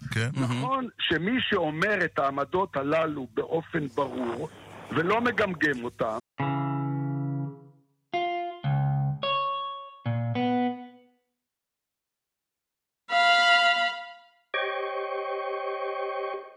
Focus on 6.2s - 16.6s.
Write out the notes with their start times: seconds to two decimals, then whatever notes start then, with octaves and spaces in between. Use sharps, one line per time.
6.40 C#3 E3
8.14 F4
8.64 C#2
9.23 C#5
10.06 A#2
10.35 B3
13.11 F5 B5
14.54 G4 C5 C#5 D#5 G5 C#6